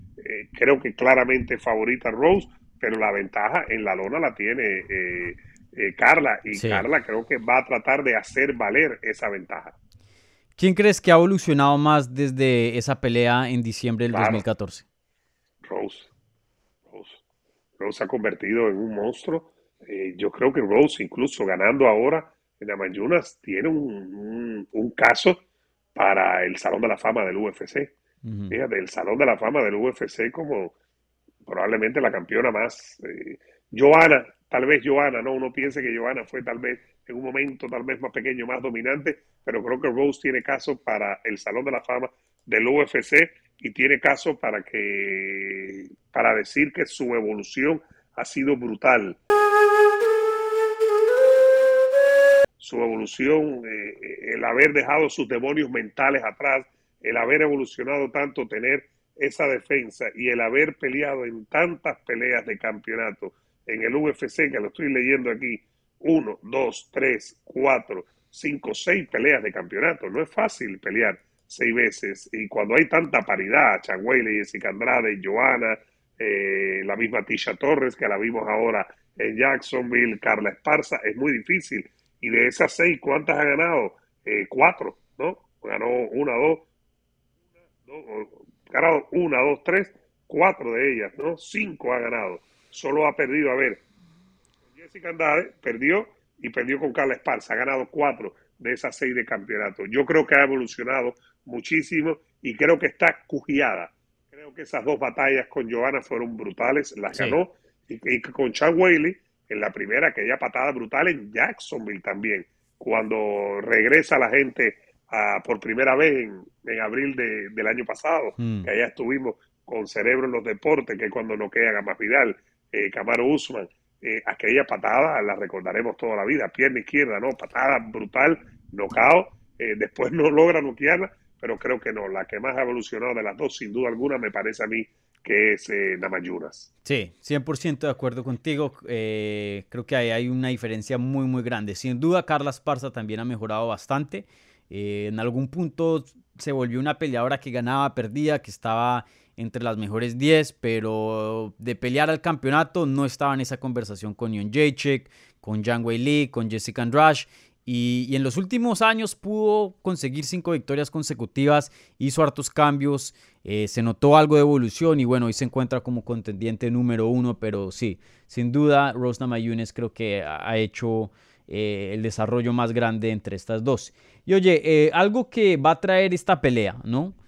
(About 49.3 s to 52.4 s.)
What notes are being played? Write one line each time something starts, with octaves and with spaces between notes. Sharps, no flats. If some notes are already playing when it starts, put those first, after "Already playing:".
Already playing: G#4
A#4
A4
A4
G#4
A4
B4
C5
C#5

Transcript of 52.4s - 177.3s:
su evolución, eh, el haber dejado sus demonios mentales atrás, el haber evolucionado tanto, tener esa defensa y el haber peleado en tantas peleas de campeonato en el UFC, que lo estoy leyendo aquí, uno, dos, tres, cuatro, cinco, seis peleas de campeonato. No es fácil pelear seis veces. Y cuando hay tanta paridad, y Jessica Andrade, Joana, eh, la misma Tisha Torres, que la vimos ahora en Jacksonville, Carla Esparza, es muy difícil y de esas seis, ¿cuántas ha ganado? Eh, cuatro, ¿no? Ganó una, dos, ganado una, dos, tres, cuatro de ellas, ¿no? Cinco ha ganado. Solo ha perdido, a ver, Jessica Andrade perdió y perdió con Carla Esparza. Ha ganado cuatro de esas seis de campeonato. Yo creo que ha evolucionado muchísimo y creo que está cujiada. Creo que esas dos batallas con Johanna fueron brutales, las ganó. Y, y con Chad Whaley en la primera, aquella patada brutal en Jacksonville también, cuando regresa la gente por primera vez en, abril del año pasado, mm. que allá estuvimos con Cerebro en los Deportes, que es cuando no queda más Vidal, eh, Camaro Usman, eh, aquella patada la recordaremos toda la vida, pierna izquierda, ¿no? Patada brutal nocao, eh, después no logra noquearla, pero creo que no. La que más ha evolucionado de las dos, sin duda alguna, me parece a mí que es eh, Namayunas. Sí, 100% de acuerdo contigo. Eh, creo que hay, hay, una diferencia muy, muy grande. Sin duda, Carla Esparza también ha mejorado bastante. Eh, en algún punto se volvió una peleadora que ganaba, perdía, que estaba entre las mejores 10, pero de pelear al campeonato no estaba en esa conversación con Yon Jacek, con Yang Wei Lee, con Jessica Andrade. Y, en los últimos años pudo conseguir cinco victorias consecutivas, hizo hartos cambios, eh, se notó algo de evolución y bueno, hoy se encuentra como contendiente número uno, pero sí, sin duda Rosna Mayunes creo que ha hecho eh, el desarrollo más grande entre estas dos. Y oye, eh, algo que va a traer esta pelea, ¿no?